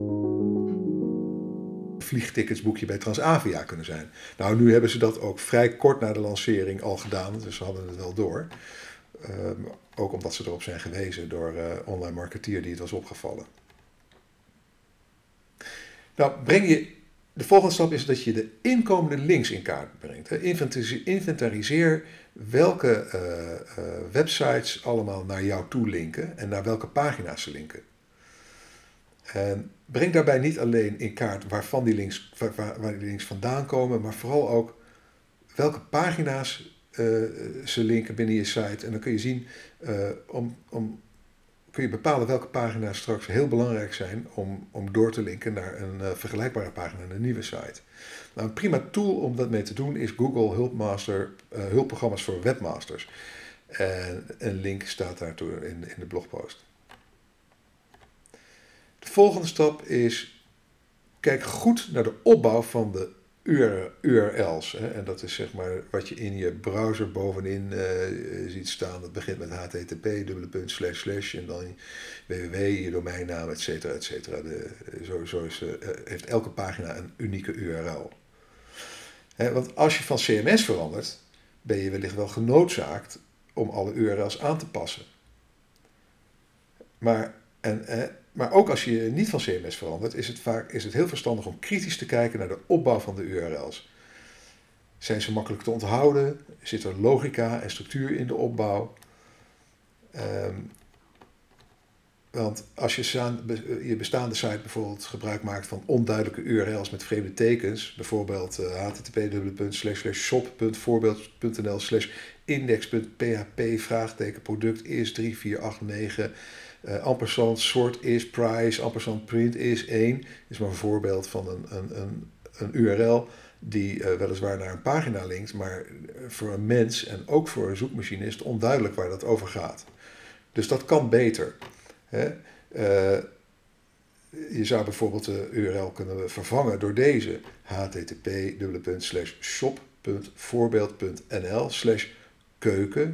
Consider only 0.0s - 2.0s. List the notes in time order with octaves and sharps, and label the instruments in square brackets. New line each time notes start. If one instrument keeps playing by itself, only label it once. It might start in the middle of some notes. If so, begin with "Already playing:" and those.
Already playing: [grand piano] G#2 G#3 F#4
D#4
F#4
G#3
F#4
F#3
D#3
A#3